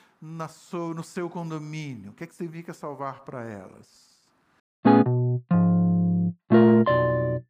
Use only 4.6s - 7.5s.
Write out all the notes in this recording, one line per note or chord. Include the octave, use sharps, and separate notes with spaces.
A#2 A3 B3 C#4 G#4 G#5
B2
G#2 F3
A#2 A3 F4 A#4
B1 F2 D5 C6